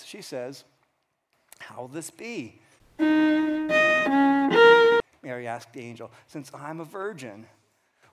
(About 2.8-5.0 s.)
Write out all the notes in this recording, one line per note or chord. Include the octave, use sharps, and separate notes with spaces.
D#4
D#5
C#4
A#4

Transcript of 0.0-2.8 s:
She says, How will this be?